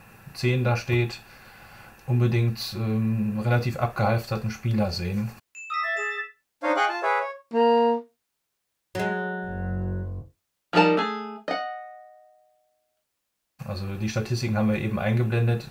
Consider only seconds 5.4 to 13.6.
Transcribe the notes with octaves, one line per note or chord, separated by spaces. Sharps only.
E7
D#6 E6 B6
E5 A6
G#4 E7
D4 D#4 C5 C#5 D#5 F5
G#4 D#5 F5 G5 C#6 F#6
F4 A5
G#4 B4 C#5 E5
C#5
A#3
F#3 G#3
F#1
F3 G3 D#4 A#4 A5
A3 G#4
D#5 F#5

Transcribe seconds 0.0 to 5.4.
10 da steht, unbedingt ähm, relativ abgehalfterten Spieler sehen.